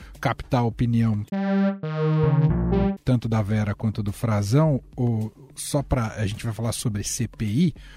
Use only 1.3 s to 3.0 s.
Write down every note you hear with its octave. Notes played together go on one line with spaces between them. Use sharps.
G3
D#3
C#3
B1 F3
G3